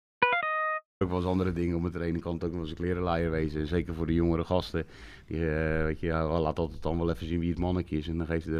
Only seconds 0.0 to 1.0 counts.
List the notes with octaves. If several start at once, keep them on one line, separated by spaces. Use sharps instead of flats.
B4
F5
D#5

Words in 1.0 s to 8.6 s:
ook wel eens andere dingen. Op het ene kant ook wel eens een klerenleier wezen. En zeker voor de jongere gasten. Die, eh, weet je, ja, laat altijd dan wel even zien wie het mannetje is. En dan geeft hij er